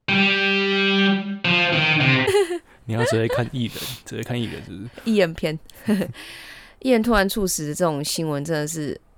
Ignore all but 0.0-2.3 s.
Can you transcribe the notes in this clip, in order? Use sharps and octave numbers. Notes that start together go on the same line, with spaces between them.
G3
F3
D#3
C3